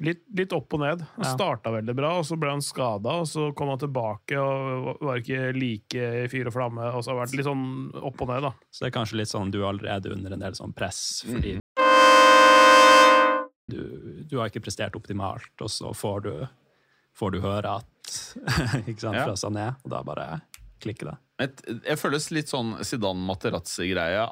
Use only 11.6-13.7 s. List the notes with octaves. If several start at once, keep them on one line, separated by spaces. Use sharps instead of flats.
B3 D4 D#4 C5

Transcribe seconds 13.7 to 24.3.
du, du har ikke prestert optimalt, og så får du, får du høre at ikke sant, Ja. fra Sané, og da bare klikker det. Et, jeg føles litt sånn Zidane Materazzi-greie.